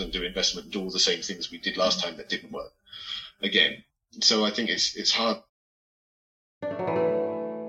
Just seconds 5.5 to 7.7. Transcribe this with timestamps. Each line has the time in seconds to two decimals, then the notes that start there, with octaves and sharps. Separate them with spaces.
6.62 D4
6.71 A3
6.79 F#3
6.87 E3
6.96 A3